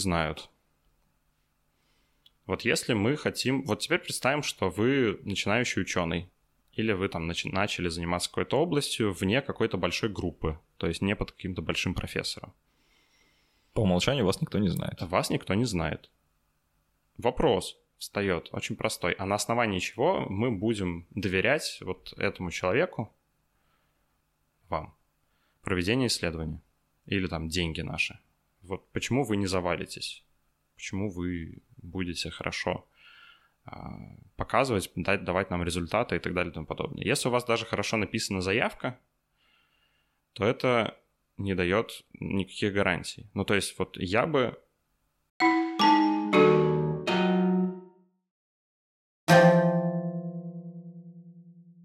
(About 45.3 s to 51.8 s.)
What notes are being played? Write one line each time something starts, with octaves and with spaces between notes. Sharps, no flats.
E4 F#5
G#3 D#4 A5 D6
D#2 G3 D4 F#4 A4
F#3 F4 D#5
E3 F3 D5 G5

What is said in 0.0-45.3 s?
знают. Вот если мы хотим... Вот теперь представим, что вы начинающий ученый, или вы там нач... начали заниматься какой-то областью вне какой-то большой группы, то есть не под каким-то большим профессором. По умолчанию вас никто не знает. Вас никто не знает. Вопрос встает очень простой. А на основании чего мы будем доверять вот этому человеку, вам, проведение исследования? Или там деньги наши? Вот почему вы не завалитесь? Почему вы будете хорошо а, показывать, дать, давать нам результаты и так далее и тому подобное. Если у вас даже хорошо написана заявка, то это не дает никаких гарантий. Ну, то есть вот я бы